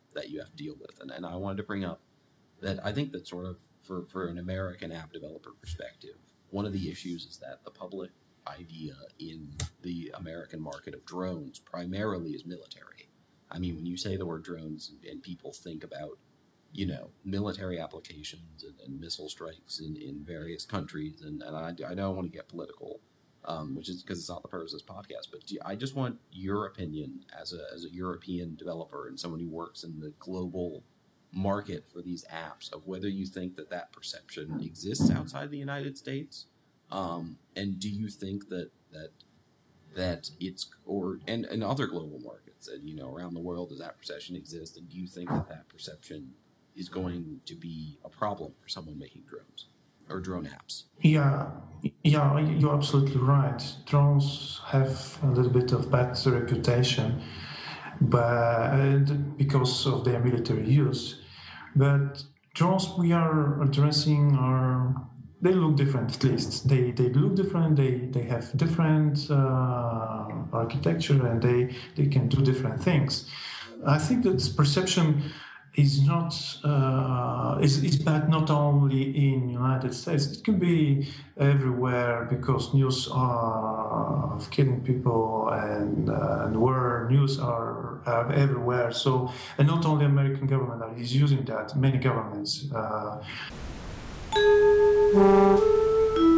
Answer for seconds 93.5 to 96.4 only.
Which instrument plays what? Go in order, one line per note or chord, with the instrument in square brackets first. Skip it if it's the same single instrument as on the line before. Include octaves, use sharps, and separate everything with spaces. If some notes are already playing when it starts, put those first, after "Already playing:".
[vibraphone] G#4 A5
[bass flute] G3
A4
[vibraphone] E4